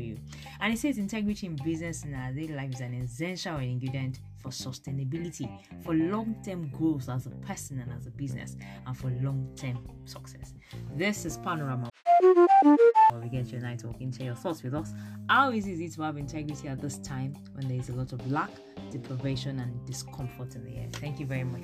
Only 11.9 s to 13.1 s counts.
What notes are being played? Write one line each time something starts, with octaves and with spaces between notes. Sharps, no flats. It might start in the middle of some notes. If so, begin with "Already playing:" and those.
F5
F#4
F4
G5
D4
A#4
A5